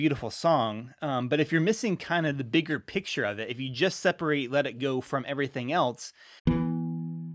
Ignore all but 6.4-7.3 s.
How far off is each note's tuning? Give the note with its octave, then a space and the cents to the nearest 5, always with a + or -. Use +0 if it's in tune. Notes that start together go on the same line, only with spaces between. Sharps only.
E3 +0 B3 -5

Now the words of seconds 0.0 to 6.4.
beautiful song, um, but if you're missing kind of the bigger picture of it, if you just separate "Let It Go" from everything else,